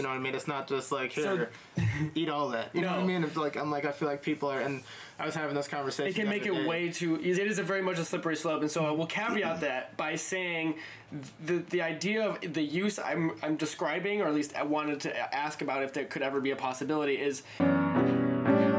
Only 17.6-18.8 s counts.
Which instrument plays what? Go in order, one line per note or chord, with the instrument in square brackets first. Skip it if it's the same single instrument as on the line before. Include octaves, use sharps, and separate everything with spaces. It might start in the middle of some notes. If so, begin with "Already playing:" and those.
Already playing: [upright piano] F#2 E3 B3 D4 [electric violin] C#4
[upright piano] B2 G3 B3 E4 [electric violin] C#4
[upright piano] A2 G3 C#4 [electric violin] D4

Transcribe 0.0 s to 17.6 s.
You know what I mean? It's not just like So- here, eat all that. You know what I mean? It's like I'm like I feel like people are, and I was having this conversation. it can make it day. way too it is a very much a slippery slope and so i will caveat mm-hmm. that by saying the the idea of the use i'm i'm describing or at least i wanted to ask about if there could ever be a possibility is